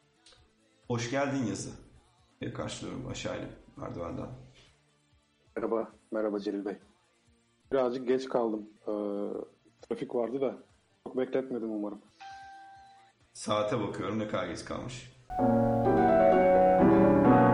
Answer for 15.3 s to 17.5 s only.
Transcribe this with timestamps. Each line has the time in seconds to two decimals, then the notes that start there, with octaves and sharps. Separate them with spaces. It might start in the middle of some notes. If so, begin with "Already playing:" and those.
Already playing: F#5
15.39 A#2 A#3 C#4
15.85 F#3 A#3 E4 G4 G5
15.97 F#5
16.08 E5
16.20 C#5
16.31 F#3 C#4 F#4 C#5
16.55 B4
16.78 E2 B2 G3 C#4 E4
17.02 D4
17.24 B2 F#3 A#3 B3 C#4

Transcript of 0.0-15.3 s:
hoş geldin yazı diye karşılıyorum aşağı inip merdivenden. Merhaba, merhaba Celil Bey. Birazcık geç kaldım. Ee, trafik vardı da çok bekletmedim umarım. Saate bakıyorum ne kadar geç kalmış.